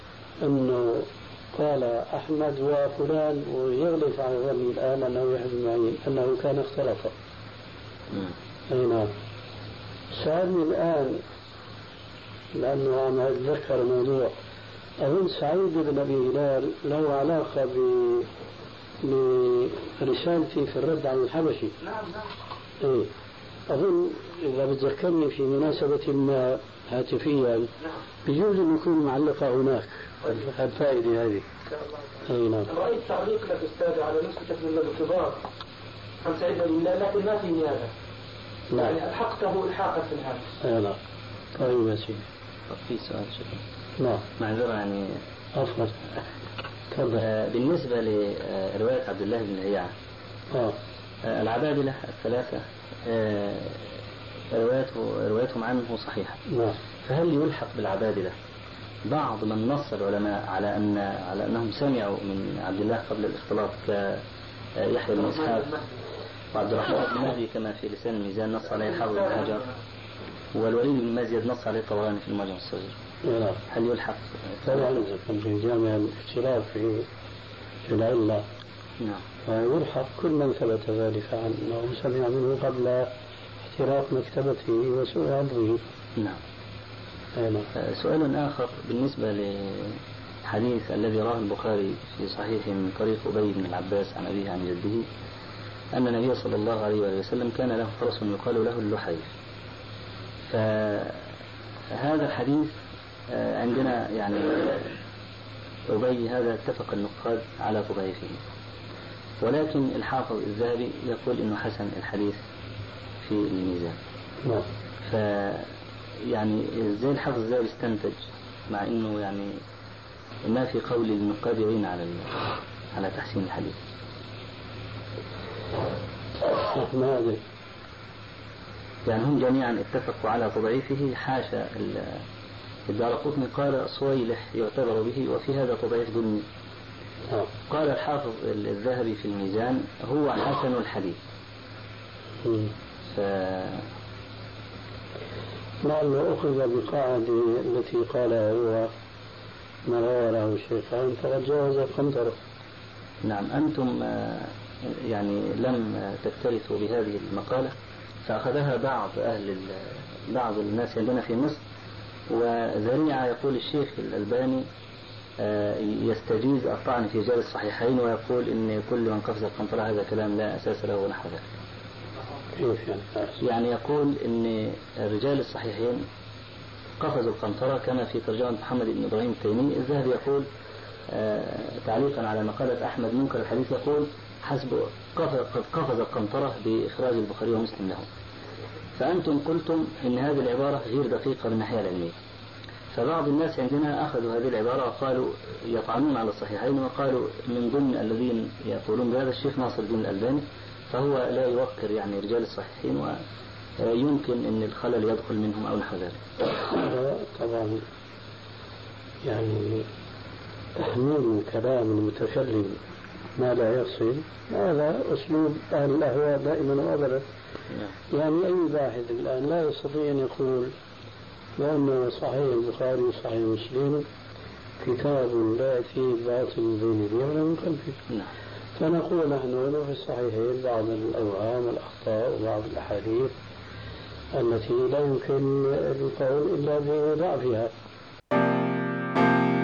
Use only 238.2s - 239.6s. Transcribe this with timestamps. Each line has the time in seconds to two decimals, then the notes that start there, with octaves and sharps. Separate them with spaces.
238.31 C3 F3 A#3 D5
239.15 C3 F3 A#3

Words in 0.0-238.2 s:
إنه قال أحمد وفلان ويغلف عن ظني الآن أنه يحيى بن معين أنه كان اختلفا نعم. أي نعم. سألني الآن لأنه أنا أتذكر الموضوع أظن سعيد بن أبي هلال له علاقة ب برسالتي في الرد عن الحبشي. نعم نعم. إيه. أظن إذا بتذكرني في مناسبة ما هاتفيا نعم. بيجوز أن يكون معلقة هناك. الفائدة هذه. أي نعم. رأيت تعليق لك أستاذ على نسختك من الاقتضاء عن سعيد بن لكن ما فيه هذا نعم. يعني ألحقته إلحاقا في الهامش أي نعم. طيب يا سيدي. في سؤال شكرا نعم. معذرة يعني. عفوا. تفضل. آه، بالنسبة لرواية عبد الله بن رياعة آه. آه، العبادلة الثلاثة آه، روايته روايتهم عنه صحيحة. نعم. فهل يلحق بالعبادلة؟ بعض من نص العلماء على أن على أنهم سمعوا من عبد الله قبل الاختلاط كيحيى بن إسحاق وعبد الرحمن بن مهدي كما في لسان الميزان نص عليه الحافظ بن حجر والوليد بن مازيد نص عليه الطبراني في المعجم الصغير. نعم. هل يلحق؟ طبعا كان في جامع الاختلاف في في العلة. نعم. فيلحق كل من ثبت ذلك عنه. سمع منه قبل احتراق مكتبته وسوء عرضه نعم. سؤال آخر بالنسبة للحديث الذي رواه البخاري في صحيحه من طريق أبي بن العباس عن أبيه عن جده أن النبي صلى الله عليه وسلم كان له فرس يقال له اللحيف فهذا الحديث آه، عندنا يعني أبي هذا اتفق النقاد على تضعيفه ولكن الحافظ الذهبي يقول إنه حسن الحديث في الميزان. نعم. يعني إزاي الحافظ الذهبي استنتج مع إنه يعني ما في قول النقاد يعين على على تحسين الحديث. ما أدري يعني هم جميعا اتفقوا على تضعيفه حاشا ال- الدار قطني. قال صويلح يعتبر به وفي هذا تضعيف ظلمي نعم قال الحافظ الذهبي في الميزان هو حسن الحديث. ف لعله أخذ بقاعدة التي قالها هو ما روى له الشيخان فقد جاوز القنطرة نعم أنتم آه، يعني لم تكترثوا بهذه المقالة فأخذها بعض أهل بعض الناس عندنا في مصر وذريعة يقول الشيخ الألباني آه، يستجيز الطعن في رجال الصحيحين ويقول إن كل من قفز القنطرة هذا كلام لا أساس له ونحو ذلك. يعني يقول إن رجال الصحيحين قفزوا القنطرة كما في ترجمة محمد بن إبراهيم التيمي. الذهبي يقول آه، تعليقا على مقالة أحمد منكر الحديث يقول حسب قد قفز القنطرة بإخراج البخاري ومسلم له. فأنتم قلتم أن هذه العبارة غير دقيقة من الناحية العلمية. فبعض الناس عندنا أخذوا هذه العبارة وقالوا يطعنون على الصحيحين وقالوا من ضمن الذين يقولون بهذا الشيخ ناصر الدين الألباني فهو لا يوقر يعني رجال الصحيحين ويمكن أن الخلل يدخل منهم أو نحو ذلك. هذا طبعا يعني تحميل كلام المتكلم ما لا يصل. هذا أسلوب أهل الأهواء دائما وأبدا. يعني أي باحث الآن لا يستطيع أن يقول بأن صحيح البخاري وصحيح مسلم كتاب لا يأتي باطل بين يديه ولا من خلفه نعم. فنقول نحن في الصحيحين بعض الأوهام والأخطاء وبعض الأحاديث التي لا يمكن القول إلا بضعفها.